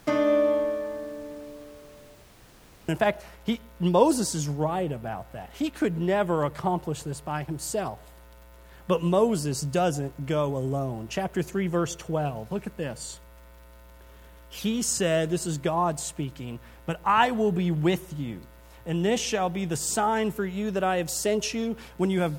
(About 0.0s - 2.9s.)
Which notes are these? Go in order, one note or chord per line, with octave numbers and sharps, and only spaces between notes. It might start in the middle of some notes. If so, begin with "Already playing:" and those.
A3 D4 D#4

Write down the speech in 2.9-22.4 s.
In fact, he, Moses is right about that. He could never accomplish this by himself. But Moses doesn't go alone. Chapter 3, verse 12. Look at this. He said, This is God speaking, but I will be with you. And this shall be the sign for you that I have sent you. When you have